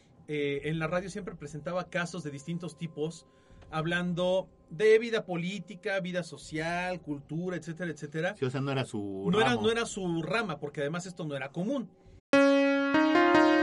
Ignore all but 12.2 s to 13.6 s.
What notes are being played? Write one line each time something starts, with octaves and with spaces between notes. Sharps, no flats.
C#4
D#4
F4
D#4